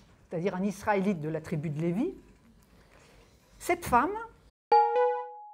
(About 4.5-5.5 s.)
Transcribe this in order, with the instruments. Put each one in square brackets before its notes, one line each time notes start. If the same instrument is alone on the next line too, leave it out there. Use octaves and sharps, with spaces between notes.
[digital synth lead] A#4 [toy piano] G#5
[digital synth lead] B4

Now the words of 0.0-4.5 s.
c'est-à-dire un israélite de la tribu de Lévi. Cette femme